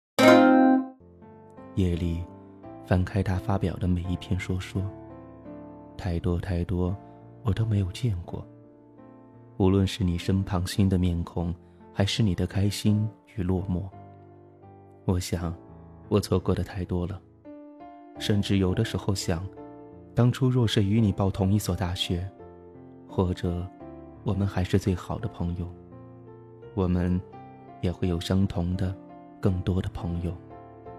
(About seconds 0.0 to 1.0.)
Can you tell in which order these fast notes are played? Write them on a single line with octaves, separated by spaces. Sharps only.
C4 D#4 F4